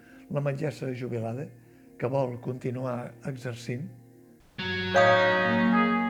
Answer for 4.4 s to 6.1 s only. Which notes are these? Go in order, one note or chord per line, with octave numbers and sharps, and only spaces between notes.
G2 F#3
A2 C#4 D#4 C#5 F5 D#6
A#3
G#4